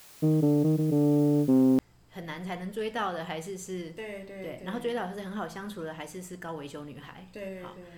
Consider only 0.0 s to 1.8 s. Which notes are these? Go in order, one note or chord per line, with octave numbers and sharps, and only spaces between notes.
D#3
D3
D#3
D#3
D3
C3